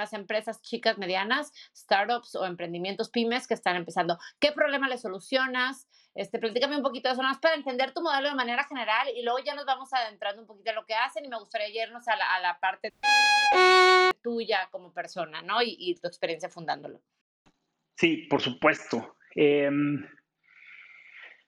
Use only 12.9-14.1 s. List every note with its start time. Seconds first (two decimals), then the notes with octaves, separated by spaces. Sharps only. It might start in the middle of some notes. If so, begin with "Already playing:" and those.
13.05 G#5
13.55 F#4